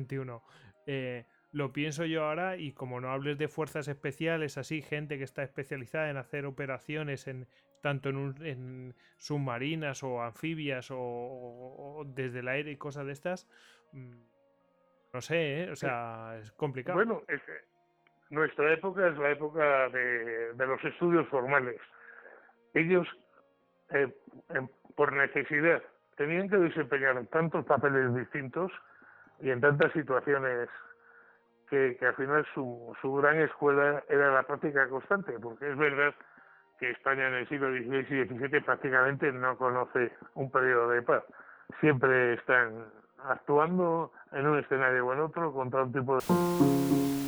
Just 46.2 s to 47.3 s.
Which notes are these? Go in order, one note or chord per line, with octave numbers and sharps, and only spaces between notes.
F3
C#3
C#3